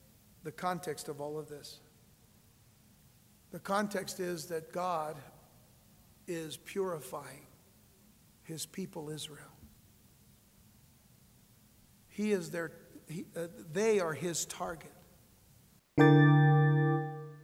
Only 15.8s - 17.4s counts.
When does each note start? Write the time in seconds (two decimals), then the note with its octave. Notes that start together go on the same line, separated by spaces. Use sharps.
15.98 D3 E4 A#4 G5 D6 A6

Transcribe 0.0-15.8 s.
the context of all of this. The context is that God is purifying his people Israel. He is their, he, uh, they are his target.